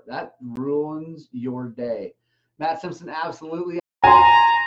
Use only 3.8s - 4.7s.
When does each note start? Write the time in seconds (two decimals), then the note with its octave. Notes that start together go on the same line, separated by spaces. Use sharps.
4.04 G#5 A#5 C6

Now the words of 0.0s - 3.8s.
That ruins your day. Matt Simpson, absolutely.